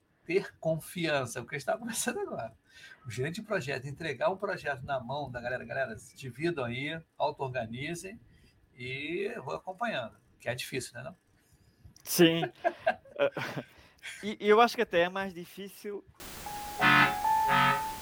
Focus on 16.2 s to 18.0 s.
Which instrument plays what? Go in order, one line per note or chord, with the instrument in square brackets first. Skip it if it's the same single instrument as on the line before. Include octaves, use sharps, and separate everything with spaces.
[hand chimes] G#5
[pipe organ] C#3 F#3 A3 D4 F4 [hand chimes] F#5
[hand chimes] G#5
A5
[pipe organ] C#3 F#3 B3